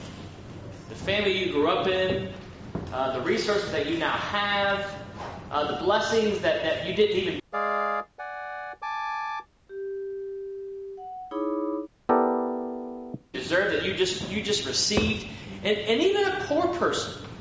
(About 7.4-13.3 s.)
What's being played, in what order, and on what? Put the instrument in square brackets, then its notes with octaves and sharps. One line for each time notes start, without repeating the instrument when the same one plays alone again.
[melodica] G#3 G#4 D5 F5
D5 F#5 G#5
G#5 A5 D6
[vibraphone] G4
F#5
D#4 E4 G#4 C#5 B5 D6
[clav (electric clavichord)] B3 E4 G4 A4 A#4 D5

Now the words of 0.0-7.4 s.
The family you grew up in, uh, the resources that you now have, uh, the blessings that, that you didn't even